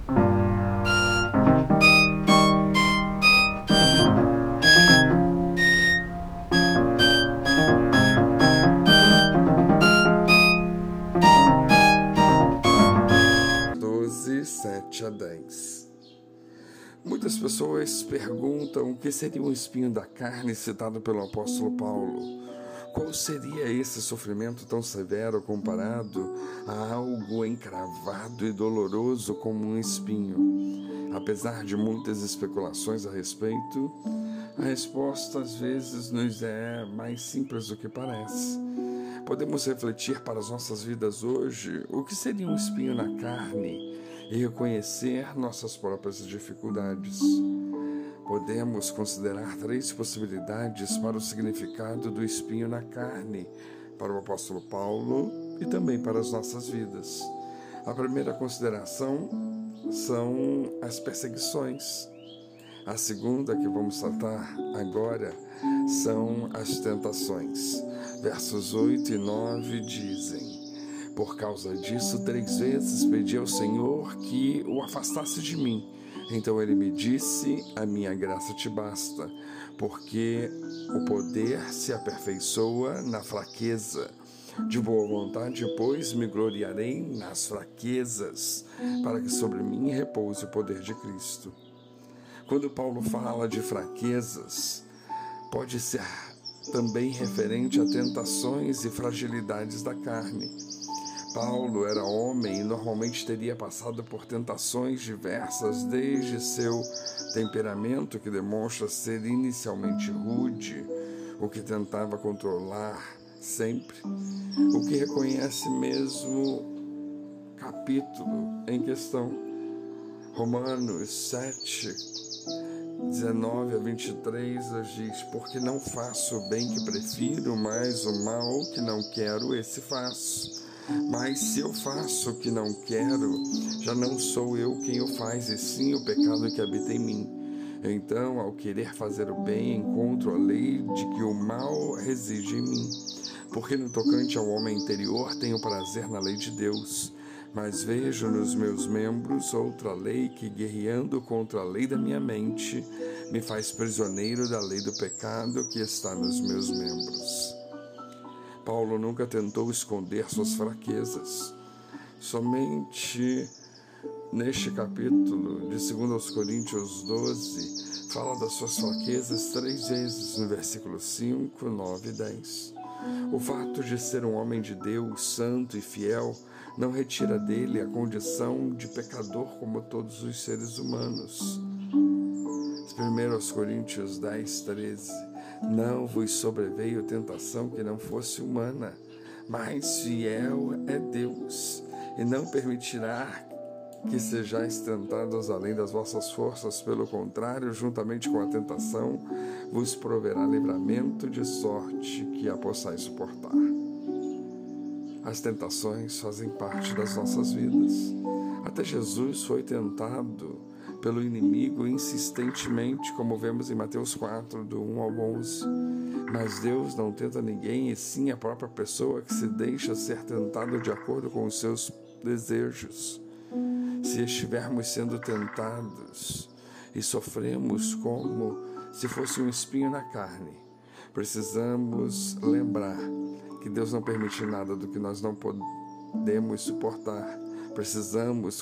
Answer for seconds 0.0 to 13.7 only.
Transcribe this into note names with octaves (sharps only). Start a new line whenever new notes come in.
C3
G2 A#2
F6
G#2 C3
C3 D#3
D#3 G3
D#6
D#3 G3 C#6
C6
D#6
D#3 G3 G6
C3 D#3
C3 D#3
A#2
G#2 C3
A#2 C#3
D#3 G#6
F3
C3 D#3
C#3 F3
A#6
C#3 F3 G#6
A#2 C#3
A#2 C#3 G6
C#3 G#6
D#3
A#2 C#3
G#2 C3 G#6
A#2 C#3
C3 D#3 G#6
C#3 F3
D#3 G3 G6
G#3
D#3 G3
C#3 F3
C3 D#3
C#3 F3
D#3 G3
F3 G#3 F6
F3 G#3
F3 G#3 D#6
F3
D#3 G3 A#5
C#3
C3 D#3
D#3 G3 G#5
D#3 G3 A#5
C3 D#3
A#2 C#3
A#2 C#3 C#6
G#2
G2 A#2
G2 A#2
A#2 C#3 G#6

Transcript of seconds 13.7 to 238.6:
12, 7 a 10. Muitas pessoas perguntam o que seria um espinho da carne citado pelo apóstolo Paulo. Qual seria esse sofrimento tão severo comparado a algo encravado e doloroso como um espinho? Apesar de muitas especulações a respeito, a resposta às vezes nos é mais simples do que parece. Podemos refletir para as nossas vidas hoje o que seria um espinho na carne e reconhecer nossas próprias dificuldades. Podemos considerar três possibilidades para o significado do espinho na carne, para o apóstolo Paulo e também para as nossas vidas. A primeira consideração são as perseguições. A segunda que vamos tratar agora são as tentações. Versos 8 e 9 dizem: por causa disso, três vezes pedi ao Senhor que o afastasse de mim. Então ele me disse: A minha graça te basta, porque o poder se aperfeiçoa na fraqueza. De boa vontade, pois, me gloriarei nas fraquezas, para que sobre mim repouse o poder de Cristo. Quando Paulo fala de fraquezas, pode ser também referente a tentações e fragilidades da carne. Paulo era homem e normalmente teria passado por tentações diversas, desde seu temperamento, que demonstra ser inicialmente rude, o que tentava controlar sempre, o que reconhece mesmo capítulo em questão. Romanos 7, 19 a 23 nos diz: Porque não faço o bem que prefiro, mas o mal que não quero, esse faço. Mas se eu faço o que não quero, já não sou eu quem o faz, e sim o pecado que habita em mim. Então, ao querer fazer o bem, encontro a lei de que o mal reside em mim. Porque no tocante ao homem interior tenho prazer na lei de Deus, mas vejo nos meus membros outra lei que, guerreando contra a lei da minha mente, me faz prisioneiro da lei do pecado que está nos meus membros. Paulo nunca tentou esconder suas fraquezas. Somente neste capítulo de 2 Coríntios 12, fala das suas fraquezas três vezes no versículo 5, 9 e 10. O fato de ser um homem de Deus, santo e fiel, não retira dele a condição de pecador como todos os seres humanos. 1 Coríntios 10, 13 não vos sobreveio tentação que não fosse humana, mas fiel é Deus, e não permitirá que sejais tentados além das vossas forças, pelo contrário, juntamente com a tentação, vos proverá livramento de sorte que a possais suportar. As tentações fazem parte das nossas vidas. Até Jesus foi tentado pelo inimigo insistentemente, como vemos em Mateus 4, do 1 ao 11. Mas Deus não tenta ninguém, e sim a própria pessoa que se deixa ser tentado de acordo com os seus desejos. Se estivermos sendo tentados e sofremos como se fosse um espinho na carne, precisamos lembrar que Deus não permite nada do que nós não podemos suportar. Precisamos